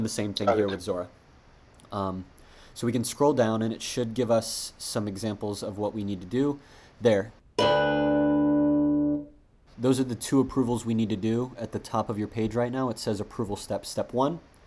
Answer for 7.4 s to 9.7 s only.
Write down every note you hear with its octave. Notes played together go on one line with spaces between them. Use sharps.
D2 D4 B4